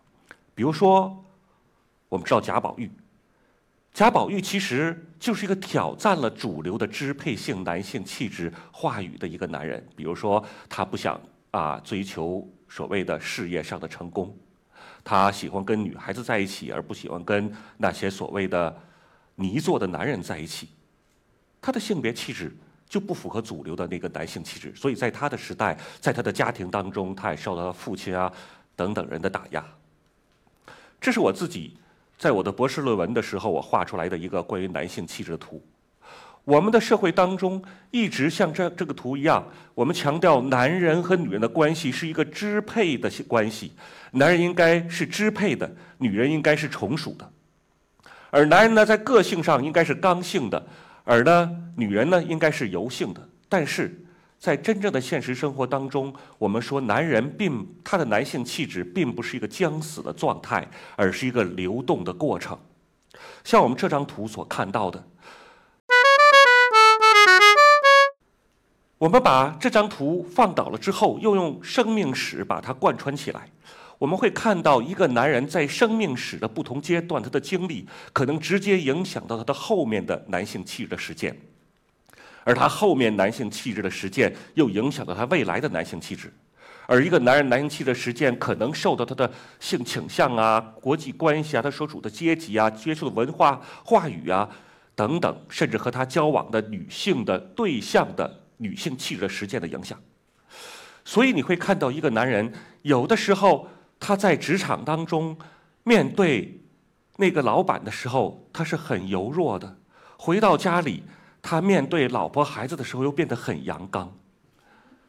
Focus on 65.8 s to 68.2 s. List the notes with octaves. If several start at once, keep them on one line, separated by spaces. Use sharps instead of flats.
B4
C#5
D5
C#5
B4
A4
A4
G#4
F#4
G#4
D5
C#5